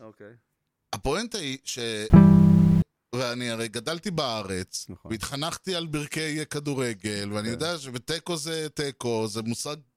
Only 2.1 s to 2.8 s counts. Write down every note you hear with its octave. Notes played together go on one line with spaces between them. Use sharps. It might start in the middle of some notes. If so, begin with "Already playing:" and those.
G2 E3 G3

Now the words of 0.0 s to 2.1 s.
אוקיי. הפואנטה היא ש...